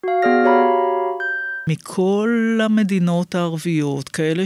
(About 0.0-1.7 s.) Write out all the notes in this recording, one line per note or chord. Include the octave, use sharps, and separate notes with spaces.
F#4 F5
B3 F#4 G#4 D5 F6 A#6
F#4 G4 C#5 F5 A#5 B5
G6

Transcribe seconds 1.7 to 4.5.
מכל המדינות הערביות, כאלה